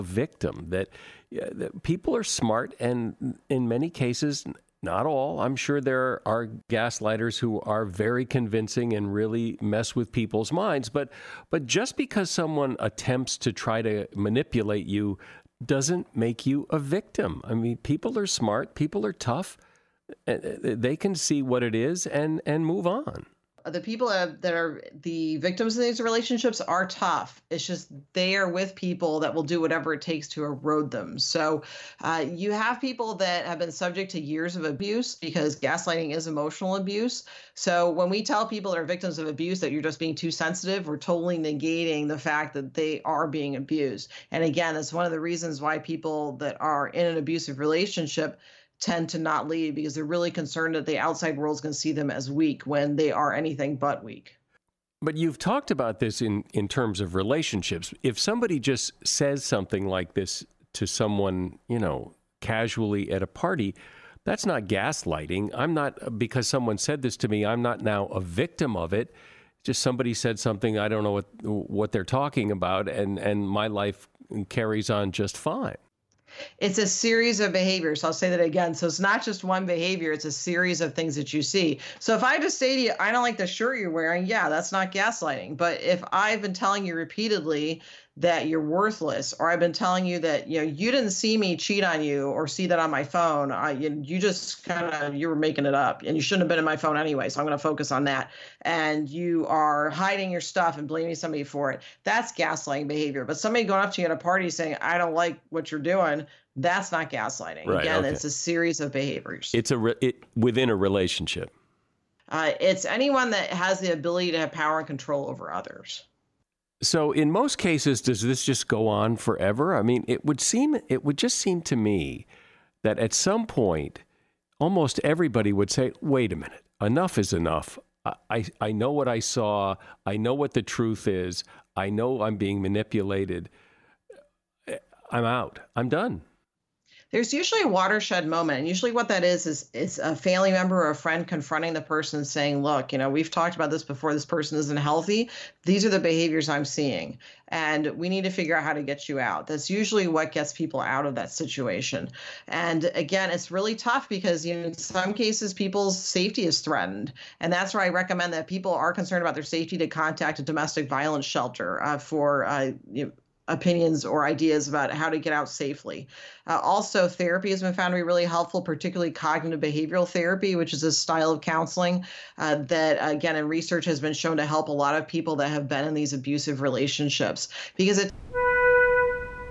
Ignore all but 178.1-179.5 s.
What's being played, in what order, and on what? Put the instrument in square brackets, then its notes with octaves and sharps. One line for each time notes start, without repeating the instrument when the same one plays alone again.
[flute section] B4